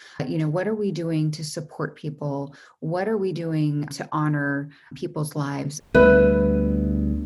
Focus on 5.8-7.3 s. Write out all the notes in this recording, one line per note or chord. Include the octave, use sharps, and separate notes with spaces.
D2 G3 B3 B4 E5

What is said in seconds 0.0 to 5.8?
You know, what are we doing to support people? What are we doing to honor people's lives?